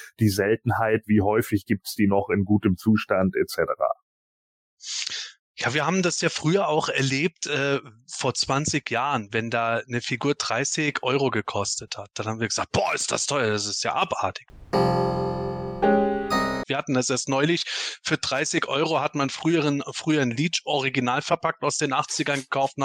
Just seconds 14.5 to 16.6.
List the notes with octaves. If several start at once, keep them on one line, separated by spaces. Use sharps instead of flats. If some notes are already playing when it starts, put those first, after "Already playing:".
F1 F3 G3
G#3 C#4 G4
C2 D#4 D#6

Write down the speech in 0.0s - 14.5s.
die Seltenheit, wie häufig gibt's die noch in gutem Zustand etc. Ja, wir haben das ja früher auch erlebt, äh, vor 20 Jahren, wenn da eine Figur 30 Euro gekostet hat. Dann haben wir gesagt, boah, ist das teuer, das ist ja abartig.